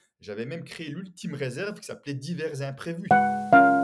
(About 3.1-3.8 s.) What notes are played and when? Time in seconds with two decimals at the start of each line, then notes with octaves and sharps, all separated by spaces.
3.11 G#3 F#5
3.53 C#4 F4 F5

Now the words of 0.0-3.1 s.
j'avais même créé l'ultime réserve qui s'appelait divers imprévus.